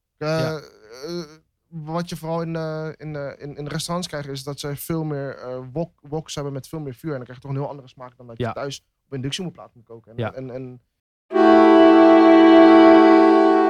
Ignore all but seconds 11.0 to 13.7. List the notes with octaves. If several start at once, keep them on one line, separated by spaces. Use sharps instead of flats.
A3 E4 F#4 G4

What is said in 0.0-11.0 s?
Ja. wat je vooral in, in, in, in restaurants krijgt, is dat ze veel meer wok, woks hebben met veel meer vuur. En dan krijg je toch een heel andere smaak dan dat je Ja. thuis op inductie moet laten koken. En, Ja. en, en